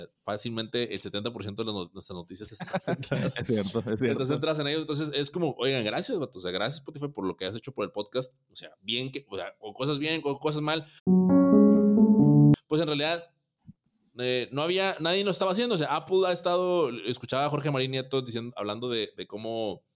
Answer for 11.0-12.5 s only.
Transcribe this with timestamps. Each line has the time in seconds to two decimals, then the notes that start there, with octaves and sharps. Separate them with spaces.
11.07 F#3
11.29 C#4
11.52 G#3
11.75 G#3
11.97 A3
12.19 D3